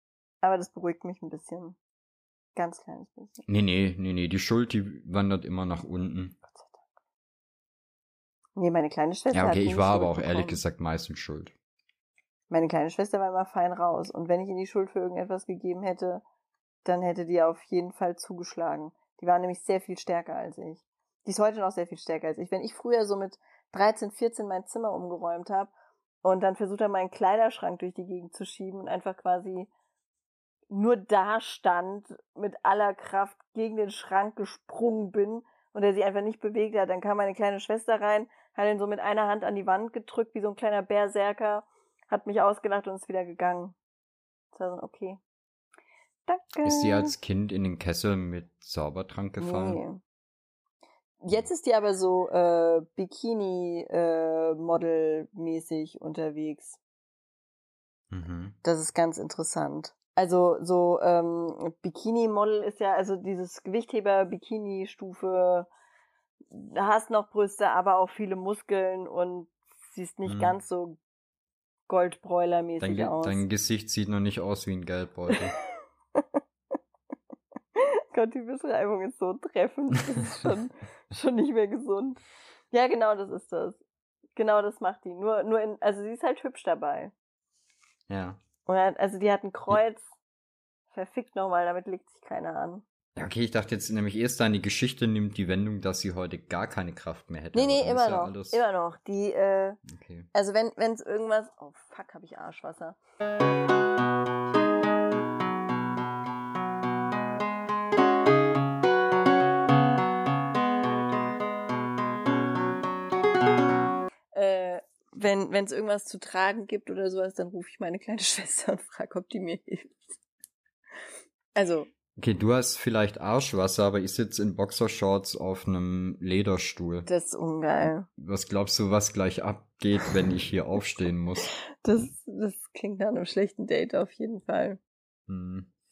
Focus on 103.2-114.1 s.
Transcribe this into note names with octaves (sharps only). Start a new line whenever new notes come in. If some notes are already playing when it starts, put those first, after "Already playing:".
Already playing: G#3
C#3 F#4 B4
G#3 F#4 B4
B2
B2
G#3 D#4 G#4
G#3
B2
F#3
B2
B2
B2
F#3
B2
G#3
G#3
G#3
G#4
G#3 C#4 F#4
C#3 D#4 G#4
C#3
F#3 F#4 B4
F#3
C#4 F#4
C#3
C#3 B3
F#3
C#3
G#3 B3
B2
G#3
G#3
B2
G#3
B2 C#4
F#3
F#3
F#3 F#4
G#4
F#4
B2
G#4
C#4 F#4
F#3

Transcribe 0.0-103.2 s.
aber das beruhigt mich ein bisschen. Ganz kleines bisschen. Nee, nee, nee, nee. Die Schuld, die wandert immer nach unten. Nee, meine kleine Schwester. Ja, okay, ich war aber auch bekommen. ehrlich gesagt meistens schuld. Meine kleine Schwester war immer fein raus. Und wenn ich ihr die Schuld für irgendetwas gegeben hätte, dann hätte die auf jeden Fall zugeschlagen. Die war nämlich sehr viel stärker als ich. Die ist heute noch sehr viel stärker als ich. Wenn ich früher so mit 13, 14 mein Zimmer umgeräumt habe und dann versucht er meinen Kleiderschrank durch die Gegend zu schieben und einfach quasi nur da stand, mit aller Kraft gegen den Schrank gesprungen bin und er sich einfach nicht bewegt hat. Dann kam meine kleine Schwester rein, hat ihn so mit einer Hand an die Wand gedrückt, wie so ein kleiner Berserker, hat mich ausgelacht und ist wieder gegangen. Das war so, okay. Danke. Ist sie als Kind in den Kessel mit Zaubertrank gefallen? Nee. Jetzt ist die aber so äh, Bikini-Model-mäßig äh, unterwegs. Mhm. Das ist ganz interessant. Also so ähm, Bikini-Model ist ja also dieses Gewichtheber-Bikini-Stufe. Hast noch Brüste, aber auch viele Muskeln und siehst nicht mhm. ganz so Goldbräuler-mäßig aus. Dein Gesicht sieht noch nicht aus wie ein Geldbeutel. Gott, die Beschreibung ist so treffend. Das ist schon, schon nicht mehr gesund. Ja, genau, das ist das. Genau das macht die. Nur, nur in, also sie ist halt hübsch dabei. Ja. Und hat, also die hat ein Kreuz. Ja. Verfickt nochmal, damit legt sich keiner an. Ja, okay, ich dachte jetzt nämlich erst deine Geschichte nimmt die Wendung, dass sie heute gar keine Kraft mehr hätte. Nee, nee, immer noch. alles- Immer noch. Die, äh, Okay. also wenn wenn's irgendwas, oh fuck, habe ich Arschwasser.